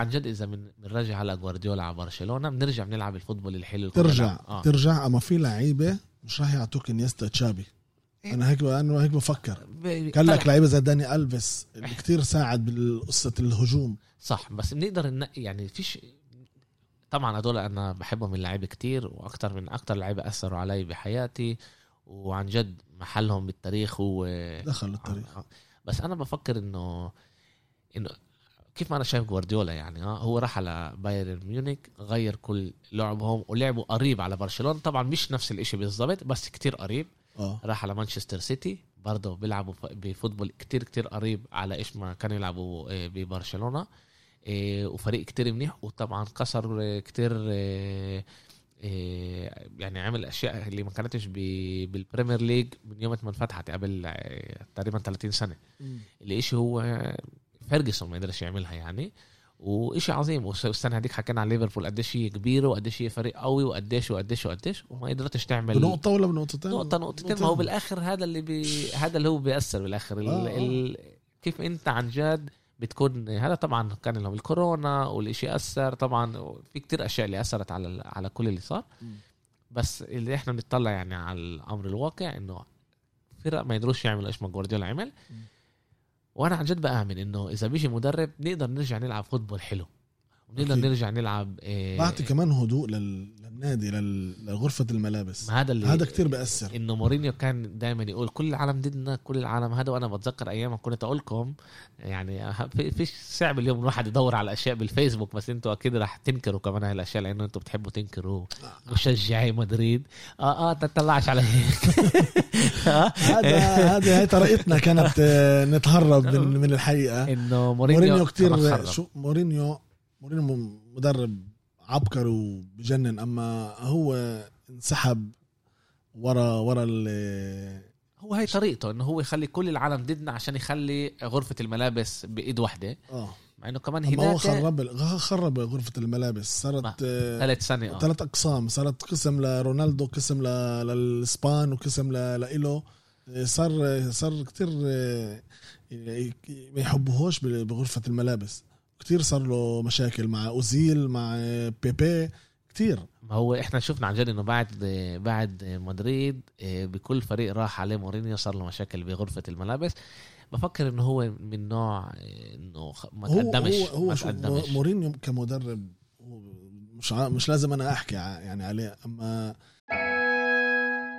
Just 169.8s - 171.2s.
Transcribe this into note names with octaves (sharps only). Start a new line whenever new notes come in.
B3 E5 G#5 C#7 D#7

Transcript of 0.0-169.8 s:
عن جد إذا بنرجع على جوارديولا على برشلونة بنرجع بنلعب ال football الحلو ترجع. آه. ترجع. أما في لعيبة مش راح يعطوك إنيستا تشابي. أنا هيك أنا هيك بفكر. كان لك لعيبة زي داني ألفيس اللي كتير ساعد بقصه الهجوم. صح بس بنقدر ننقي يعني فيش طبعا هدول أنا بحبهم من لعيبه كتير وأكتر من أكتر لعيبة أثروا علي بحياتي. وعن جد محلهم بالتاريخ هو دخل التاريخ. بس أنا بفكر انه إنه كيف ما أنا شايف جوارديولا يعني آه هو راح على بايرن ميونخ غير كل لعبهم ولعبوا قريب على برشلونة. طبعا مش نفس الإشي بالضبط بس كتير قريب. آه. راح على مانشستر سيتي برضه بيلعبوا ب football كتير كتير قريب على إيش ما كانوا يلعبوا آه، ببرشلونة. آه، وفريق كتير منيح وطبعا كسر آه، كتير يعني عمل أشياء اللي ما كانتش بال Premier League من يوم ما انفتحت قبل آه، تقريبا 30 سنة. اللي إشي هو آه، فيرجسون ما قدرش يعملها يعني وإشي عظيم. والس- والسنة هذيك حكينا عن ليفربول قديش هي كبيرة وقديش هي فريق قوي وقديش وقديش وقديش وما قدرتش تعمل بنقطة ولا بنقطتين؟ نقطة نقطتين. ما هو بالآخر هذا اللي بي... هذا اللي هو بيأثر بالآخر. ال... آه، آه. ال... كيف أنت عن جد بتكون هذا طبعا كان لهم الكورونا والشيء أثر طبعا في كتير أشياء اللي أثرت على على كل اللي صار. بس اللي إحنا بنطلع يعني على الأمر الواقع إنه فرق ما يقدروش يعملوا إيش ما جوارديولا عمل. وأنا عن جد بآمن إنه إذا بيجي مدرب نقدر نرجع نلعب فوتبول حلو ونقدر. نرجع نلعب إيه بعطي كمان هدوء لل... للنادي لل... لغرفة الملابس. هذا اللي هذا كتير بيأثر إنه مورينيو كان دائما يقول كل العالم ضدنا كل العالم هذا وأنا بتذكر أيام ما كنت أقول لكم يعني في فيش صعب اليوم الواحد يدور على اشياء بالفيسبوك بس أنتوا أكيد راح تنكروا كمان هاي الأشياء لأنه أنتوا بتحبوا تنكروا. مشجعي مدريد. آه آه تطلعش على هيك. آه، هذا هذه هي طريقتنا كانت آه، نتهرب من, من الحقيقة. إنه مورينيو مورينيو كتير خرب. شو مورينيو مورينيو م- مدرب عبقر وبجنن أما هو انسحب ورا ورا ال هو هاي طريقته إنه هو يخلي كل العالم ضدنا عشان يخلي غرفة الملابس بإيد واحدة. آه. مع إنه كمان أما هو هناك خرب خرب غرفة الملابس. صارت آه، ثلاث سنه آه. ثلاث أقسام صارت قسم لرونالدو قسم للإسبان وقسم لإله. صار صار كتير آه، ما يحبوهوش بغرفة الملابس. كتير صار له مشاكل مع أوزيل مع بيبي كتير. ما هو إحنا شفنا عن جد إنه بعد بعد مدريد آه، بكل فريق راح عليه مورينيو صار له مشاكل بغرفة الملابس. بفكر إنه هو من نوع آه، إنه ما هو تقدمش هو هو تقدمش. مورينيو كمدرب هو مش مش لازم أنا أحكي يعني عليه أما